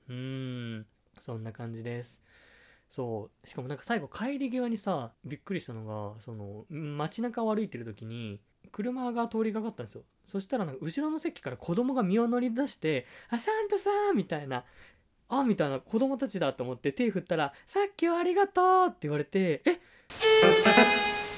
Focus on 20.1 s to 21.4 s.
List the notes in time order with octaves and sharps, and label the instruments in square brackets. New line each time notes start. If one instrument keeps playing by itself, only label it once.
[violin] A4
[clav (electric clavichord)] F3 G3
[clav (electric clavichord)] G3 A3 [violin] G#4
[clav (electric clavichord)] A3 B3